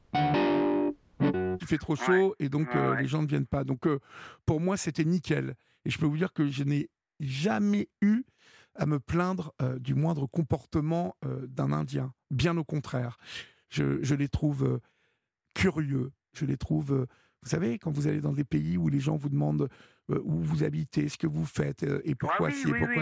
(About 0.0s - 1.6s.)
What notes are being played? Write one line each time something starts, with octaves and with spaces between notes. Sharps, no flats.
D#2 D3 F#5
D4 F4 G4 D5 G#5 A#5
C#2 F#3 C#4 D4 A4
F#2 F#4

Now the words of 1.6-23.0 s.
il fait trop chaud ouais. et donc ouais, les gens ne viennent pas. Donc pour moi, c'était nickel. Et je peux vous dire que je n'ai jamais eu à me plaindre euh, du moindre comportement euh, d'un Indien. Bien au contraire. Je, je les trouve euh, curieux. Je les trouve. vous savez, quand vous allez dans des pays où les gens vous demandent où vous habitez, ce que vous faites et pourquoi Ah oui, ci et oui, pourquoi